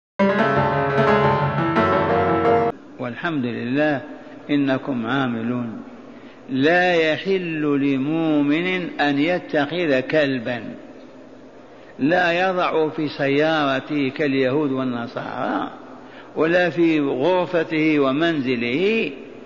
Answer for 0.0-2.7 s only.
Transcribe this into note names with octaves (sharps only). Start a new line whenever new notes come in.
G3
G#3
C#3 A3
D2
C#3
C#3
A3
D2 G#3
D2
D2
E3
F#2 A3
G#1
F#2 A#3
E3
G#1 A#3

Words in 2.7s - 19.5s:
والحمد لله إنكم عاملون. لا يحل لمؤمن أن يتخذ كلبا. لا يضع في سيارته كاليهود والنصارى ولا في غرفته ومنزله.